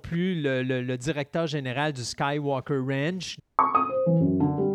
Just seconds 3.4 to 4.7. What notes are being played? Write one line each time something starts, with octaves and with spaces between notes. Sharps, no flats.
C#6
D#6
C5
E3
F#2
D3
G3